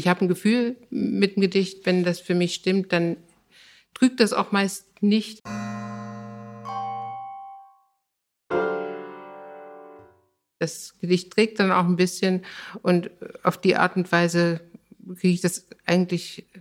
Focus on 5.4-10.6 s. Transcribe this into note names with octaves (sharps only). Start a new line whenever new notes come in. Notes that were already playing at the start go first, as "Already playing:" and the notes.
A#2 G#3
G5 C6 C#6
D3 F#3 G3 C5 F5